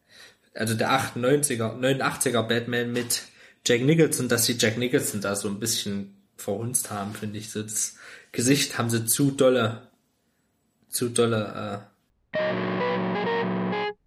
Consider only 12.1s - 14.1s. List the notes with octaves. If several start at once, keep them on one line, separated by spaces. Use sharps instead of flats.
A#2 F#3 D#5
B4
G#4
A#4
G#4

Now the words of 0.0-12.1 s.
also der 98er, 89er Batman mit Jack Nicholson, dass die Jack Nicholson da so ein bisschen verhunzt haben, finde ich. So das Gesicht haben sie zu dolle, zu dolle, äh,